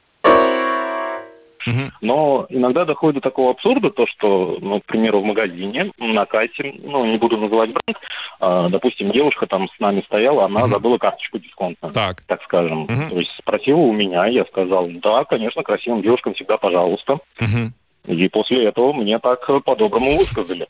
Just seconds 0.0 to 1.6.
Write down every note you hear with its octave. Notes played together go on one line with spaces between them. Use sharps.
C4 E4 F#4 A#4 C#5 D5